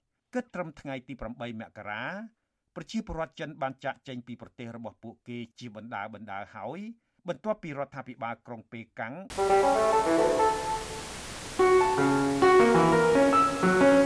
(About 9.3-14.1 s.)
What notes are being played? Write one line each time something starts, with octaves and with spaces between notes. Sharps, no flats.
G3
G3
C#4
A3
A4
E3
D2
A4
F#4
A5
C#3
F#4
A#3
E3
A#4
C#4
E6
F#3
C#4